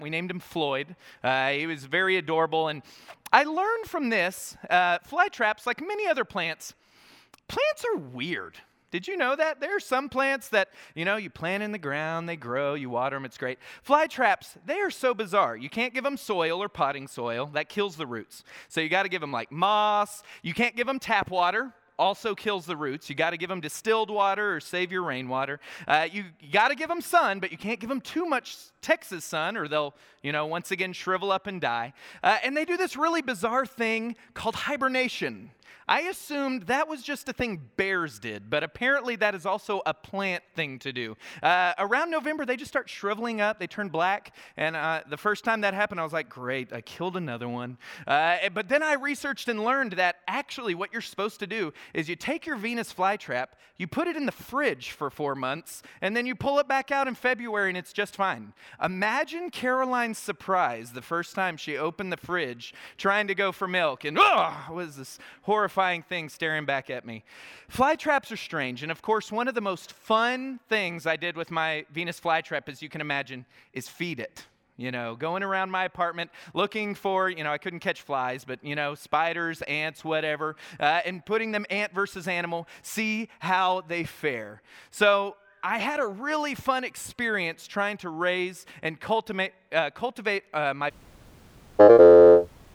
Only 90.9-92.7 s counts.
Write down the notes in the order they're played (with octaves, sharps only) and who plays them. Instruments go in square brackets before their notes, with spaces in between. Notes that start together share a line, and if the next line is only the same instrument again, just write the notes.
[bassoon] G#2
A#2
F2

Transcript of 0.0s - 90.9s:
We named him Floyd. Uh, he was very adorable. And I learned from this uh, flytraps, like many other plants, plants are weird. Did you know that? There are some plants that, you know, you plant in the ground, they grow, you water them, it's great. Fly traps, they are so bizarre. You can't give them soil or potting soil, that kills the roots. So you got to give them like moss. You can't give them tap water, also kills the roots. You got to give them distilled water or save your rainwater. Uh, you, got to give them sun, but you can't give them too much Texas sun or they'll, you know, once again shrivel up and die. Uh, and they do this really bizarre thing called hibernation. I assumed that was just a thing bears did, but apparently that is also a plant thing to do. Uh, around November, they just start shriveling up, they turn black. And uh, the first time that happened, I was like, great, I killed another one. Uh, but then I researched and learned that actually what you're supposed to do is you take your Venus flytrap, you put it in the fridge for four months, and then you pull it back out in February and it's just fine. Imagine Caroline's surprise the first time she opened the fridge trying to go for milk, and oh, was this horrifying horrifying thing staring back at me. Fly traps are strange. And of course, one of the most fun things I did with my Venus flytrap, as you can imagine, is feed it you know, going around my apartment looking for, you know, I couldn't catch flies, but, you know, spiders, ants, whatever, uh, and putting them ant versus animal, see how they fare. So I had a really fun experience trying to raise and cultivate, uh, cultivate uh, my